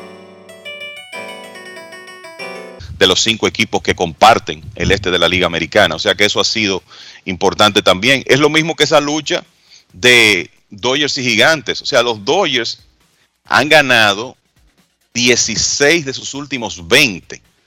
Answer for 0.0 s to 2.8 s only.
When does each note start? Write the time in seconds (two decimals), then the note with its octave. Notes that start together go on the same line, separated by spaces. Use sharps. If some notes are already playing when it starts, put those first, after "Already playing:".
Already playing: G2 F#3 A3 D4
0.49 E5
0.65 D5
0.81 D5
0.97 F#5
1.13 A2 G3 B3 E4 G5
1.28 F#5
1.44 E5
1.55 F#4
1.66 F#4
1.76 E4
1.92 F#4
2.07 F#4
2.24 E4
2.39 C3 F#3 B3 G4
2.55 A4